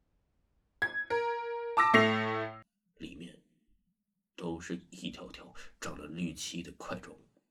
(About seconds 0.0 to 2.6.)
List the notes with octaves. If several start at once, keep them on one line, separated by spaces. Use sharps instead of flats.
G#6
A#4
A5 D6 E6 A#6
A2 A3 A#6 C7 F7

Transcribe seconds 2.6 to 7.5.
里面都是一条条长了绿漆的块状物。